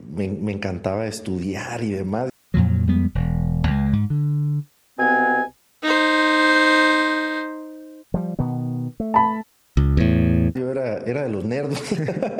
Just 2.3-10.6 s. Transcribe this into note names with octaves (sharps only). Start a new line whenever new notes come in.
F2 A#2 F3 F#3
F2 G3 G#3 B3
E1
C#2 F3 G#3
G#2
D3
C2 B2 B3 C4 G#5
D#4 C5
F3 G3
B2 D#3 B3
A3
A5 B5
C#2
E2 A2